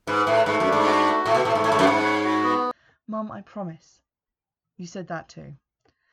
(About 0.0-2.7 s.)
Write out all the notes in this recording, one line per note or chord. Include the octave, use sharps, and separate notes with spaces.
G#2 B4
A2 A3
G#2 A3
F#2
D4
G#2
F#4
A3
A2 A3
B2
A2 A3
G#2
A2 C#5
G#2
F#2
G#2 F#5
C#5
F#4
B3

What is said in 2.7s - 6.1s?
Mum, I promise. You said that too.